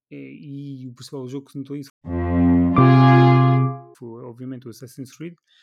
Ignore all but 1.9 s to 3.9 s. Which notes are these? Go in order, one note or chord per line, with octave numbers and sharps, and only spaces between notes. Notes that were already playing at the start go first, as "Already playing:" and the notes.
F2
C3 F4 G#4 D6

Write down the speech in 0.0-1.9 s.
eh, e o principal jogo que se notou isso